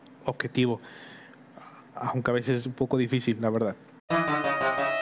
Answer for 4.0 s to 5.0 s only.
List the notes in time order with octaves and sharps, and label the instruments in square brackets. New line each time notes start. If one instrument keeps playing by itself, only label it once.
[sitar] E3 [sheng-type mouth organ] D#5
[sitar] D3
[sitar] C#3 [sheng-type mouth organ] D#5
[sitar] C3
[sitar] C#3 [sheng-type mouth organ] E5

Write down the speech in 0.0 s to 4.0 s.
objetivo, aunque a veces es un poco difícil, la verdad.